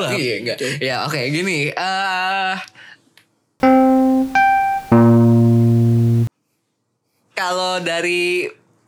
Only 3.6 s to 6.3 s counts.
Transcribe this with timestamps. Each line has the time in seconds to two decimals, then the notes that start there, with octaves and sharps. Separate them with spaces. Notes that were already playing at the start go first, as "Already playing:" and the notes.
3.63 C4
4.35 G5
4.92 A#2